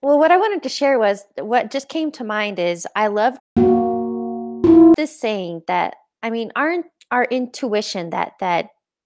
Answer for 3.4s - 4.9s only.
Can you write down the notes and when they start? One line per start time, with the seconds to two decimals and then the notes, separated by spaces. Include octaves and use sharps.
3.57 A#3 F#4
4.64 E4 F4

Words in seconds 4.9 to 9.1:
this saying that i mean our our intuition that that